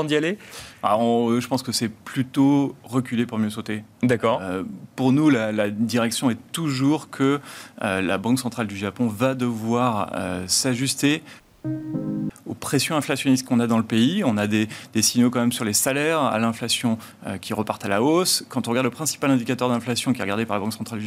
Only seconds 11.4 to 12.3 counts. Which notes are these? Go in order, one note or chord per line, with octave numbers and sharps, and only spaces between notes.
C3 D#4
D#3 G#3 C4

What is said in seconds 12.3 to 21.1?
aux pressions inflationnistes qu'on a dans le pays. On a des, signaux quand même sur les salaires, à l'inflation euh, qui repartent à la hausse. Quand on regarde le principal indicateur d'inflation qui est regardé par la Banque centrale du